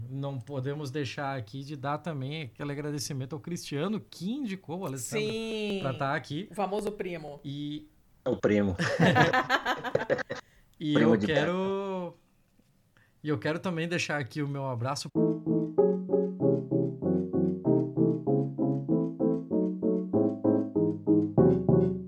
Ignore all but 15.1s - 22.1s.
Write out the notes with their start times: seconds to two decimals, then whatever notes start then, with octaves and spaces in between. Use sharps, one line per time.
15.15 E3 A3 D#4
15.46 E3 A3 D#4
15.78 F#3 C#4 G#4
16.09 F#3 C#4 G#4
16.40 C3 E3 G#3 C#4
16.71 C3 E3 G#3 C#4
17.02 F#2 E3 C4 F#4
17.33 F#2 E3 C4 F#4
17.65 C3 E3 A3 D#4
17.96 C3 E3 A3 D#4
18.27 C#3 G#3 C4 E4
18.58 C#3 G#3 C4 E4
18.88 E3 A3 C4 E4
19.20 E3 A3 C4 E4
19.51 F#3 A3 D#4
19.82 F#3 A3 D#4
20.13 A2 G#3 C4 D#4
20.44 A2 G#3 C4 D#4
20.75 G#2 E3 G#3 D#4
21.07 G#2 E3 G#3 D#4
21.38 E2 C3 F#3 C4 F#4
21.69 E2 C3 F#3 C4 F#4